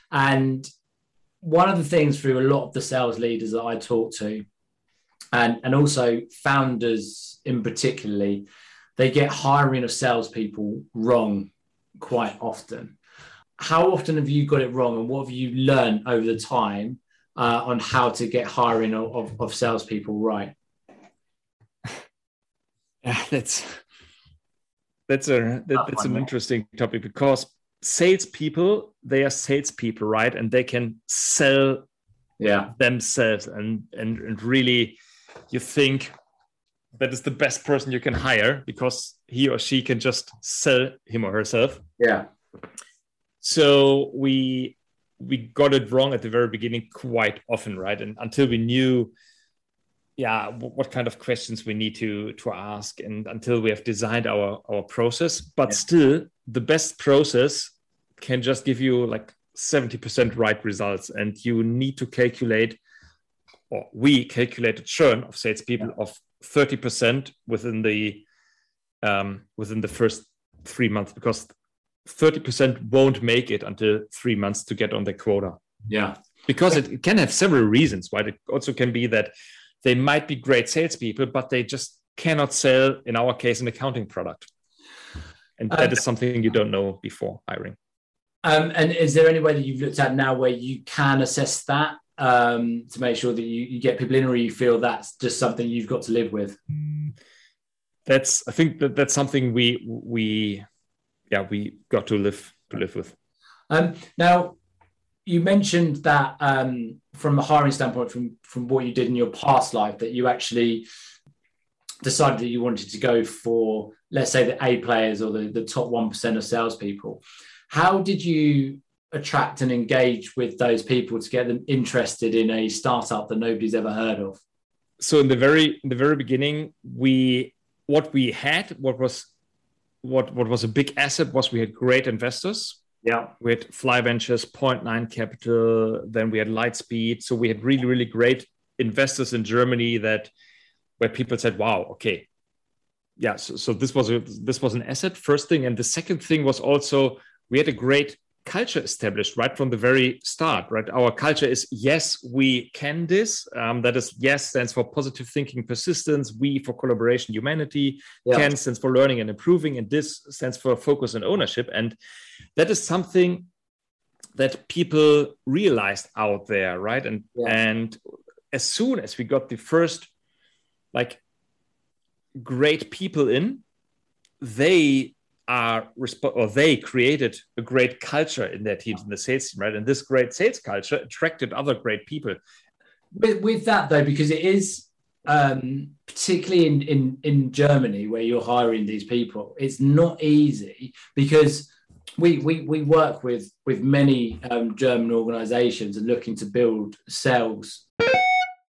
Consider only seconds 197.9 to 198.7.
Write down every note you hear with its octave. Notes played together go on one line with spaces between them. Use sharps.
A#4
C5
F#5